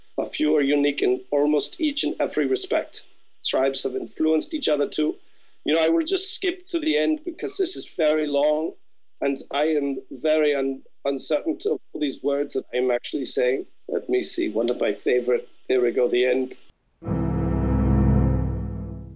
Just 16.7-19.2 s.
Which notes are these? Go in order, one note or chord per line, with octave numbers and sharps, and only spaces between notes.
C2 G#2 E3